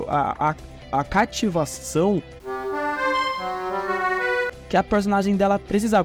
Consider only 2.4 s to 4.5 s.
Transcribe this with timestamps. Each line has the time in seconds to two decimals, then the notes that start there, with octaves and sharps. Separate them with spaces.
2.42 C3
2.72 D4
2.96 C5
3.12 C6
3.38 F#3
3.69 G3
3.86 F#4
3.99 F#4
4.20 B4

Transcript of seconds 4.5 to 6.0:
que a personagem dela precisava.